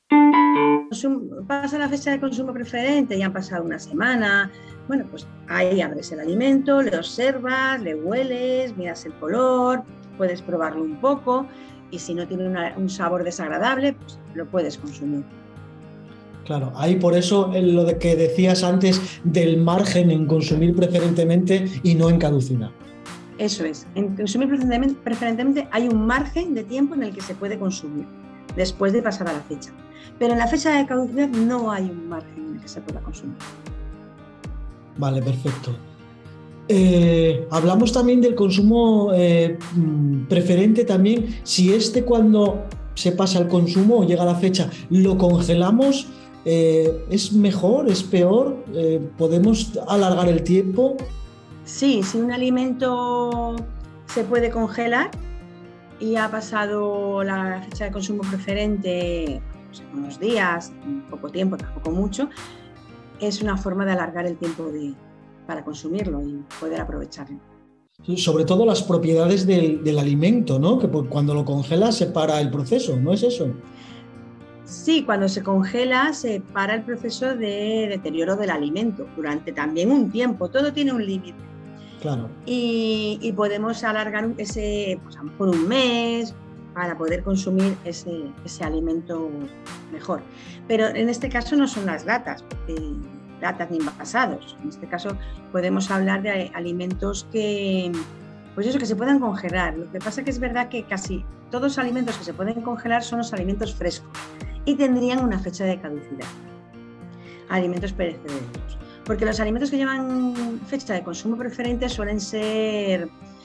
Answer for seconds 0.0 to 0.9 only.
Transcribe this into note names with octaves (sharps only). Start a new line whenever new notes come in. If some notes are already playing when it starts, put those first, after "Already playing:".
D4
D4 B5
D3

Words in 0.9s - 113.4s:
pasa la fecha de consumo preferente, ya han pasado una semana, bueno, pues ahí abres el alimento, le observas, le hueles, miras el color, puedes probarlo un poco y si no tiene un sabor desagradable, pues lo puedes consumir. Claro, ahí por eso lo de que decías antes del margen en consumir preferentemente y no en caducidad. Eso es, en consumir preferentemente hay un margen de tiempo en el que se puede consumir después de pasar a la fecha. Pero en la fecha de caducidad no hay un margen en el que se pueda consumir. Vale, perfecto. Eh, hablamos también del consumo eh, preferente también. Si este cuando se pasa el consumo o llega la fecha, lo congelamos, eh, ¿es mejor? ¿Es peor? ¿Podemos alargar el tiempo? Sí, si un alimento se puede congelar y ha pasado la fecha de consumo preferente pues, unos días, poco tiempo, tampoco mucho, es una forma de alargar el tiempo de, para consumirlo y poder aprovecharlo. Sobre todo las propiedades del, alimento, ¿no? Que cuando lo congelas se para el proceso, ¿no es eso? Sí, cuando se congela se para el proceso de deterioro del alimento durante también un tiempo. Todo tiene un límite. Y, podemos alargar ese, pues un mes para poder consumir ese, ese alimento mejor. Pero en este caso no son las latas, porque latas ni envasados. En este caso podemos hablar de alimentos que, pues eso, que se puedan congelar. Lo que pasa es que es verdad que casi todos los alimentos que se pueden congelar son los alimentos frescos y tendrían una fecha de caducidad. Alimentos perecederos. Porque los alimentos que llevan fecha de consumo preferente suelen ser